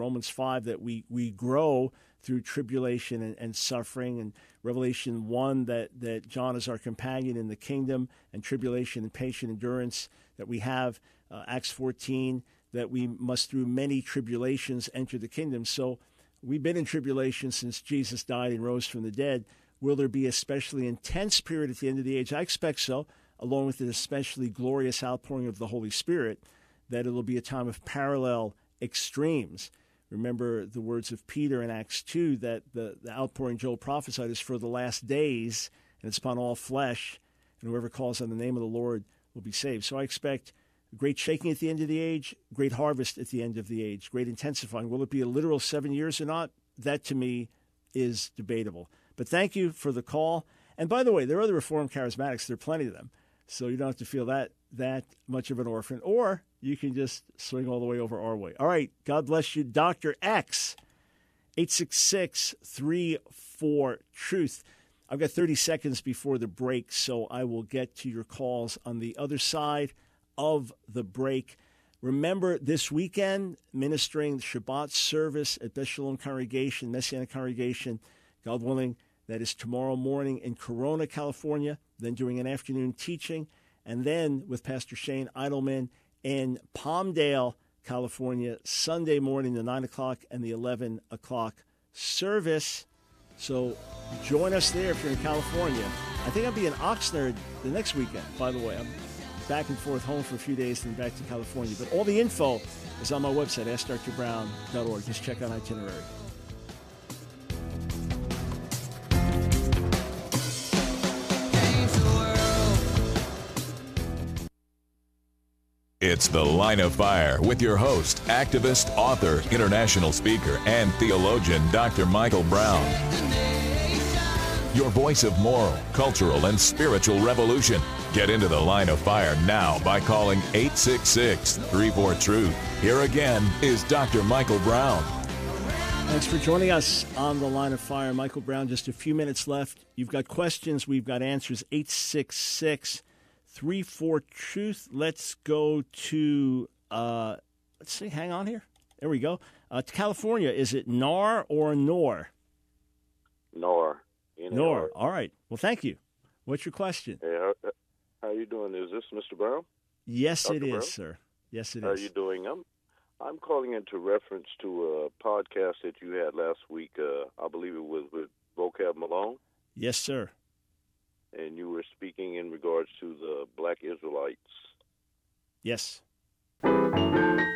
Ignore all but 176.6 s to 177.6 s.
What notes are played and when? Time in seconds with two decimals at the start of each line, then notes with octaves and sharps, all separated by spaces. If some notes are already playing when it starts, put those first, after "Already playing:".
176.63 E3 G3 C4 G#4 B4
176.93 F#2 E3 A3 F7
177.12 D#2 F3 A4 G6
177.38 A4 A#6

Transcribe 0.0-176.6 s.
Romans 5, that we, we grow through tribulation and, and suffering. And Revelation 1, that, that John is our companion in the kingdom, and tribulation and patient endurance that we have. Uh, Acts 14, that we must through many tribulations enter the kingdom. So we've been in tribulation since Jesus died and rose from the dead. Will there be a especially intense period at the end of the age? I expect so, along with an especially glorious outpouring of the Holy Spirit that it'll be a time of parallel extremes. Remember the words of Peter in Acts 2 that the, the outpouring Joel prophesied is for the last days, and it's upon all flesh, and whoever calls on the name of the Lord will be saved. So I expect great shaking at the end of the age, great harvest at the end of the age, great intensifying. Will it be a literal seven years or not? That to me is debatable. But thank you for the call. And by the way, there are other Reformed charismatics. There are plenty of them. So you don't have to feel that that much of an orphan, or you can just swing all the way over our way. All right. God bless you, Dr. X. 866 34 Truth. I've got 30 seconds before the break, so I will get to your calls on the other side of the break. Remember, this weekend, ministering the Shabbat service at Beth Shalom Congregation, Messianic Congregation, God willing, that is tomorrow morning in Corona, California, then doing an afternoon teaching, and then with Pastor Shane Idleman in Palmdale, California, Sunday morning, the 9 o'clock and the 11 o'clock service. So join us there if you're in California. I think I'll be in Oxnard the next weekend, by the way. I'm back and forth home for a few days, then back to California. But all the info is on my website, askdrbrown.org. Just check out itinerary. It's The Line of Fire with your host, activist, author, international speaker, and theologian, Dr. Michael Brown. Your voice of moral, cultural, and spiritual revolution. Get into The Line of Fire now by calling 866 34 Truth. Here again is Dr. Michael Brown. Thanks for joining us on the line of fire. Michael Brown, just a few minutes left. You've got questions, we've got answers. 866 34 Truth. Let's go to, uh, let's see, hang on here. There we go. Uh, to California, is it NAR or NOR? Nor. NOR. All right. Well, thank you. What's your question? Hey, how, how you doing? Is this Mr. Brown? Yes, Dr. it is, Brown? sir. Yes, it How are you doing? I'm I'm calling into reference to a podcast that you had last week. Uh, I believe it was with Vocab Malone, Yes, sir. And you were speaking in regards to the Black Israelites. Yes.